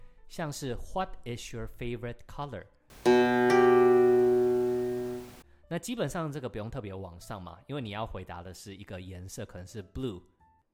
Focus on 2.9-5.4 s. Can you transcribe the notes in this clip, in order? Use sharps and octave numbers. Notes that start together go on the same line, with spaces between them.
B2
G4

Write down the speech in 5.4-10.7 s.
那基本上这个不用特别往上嘛，因为你要回答的是一个颜色，可能是 blue。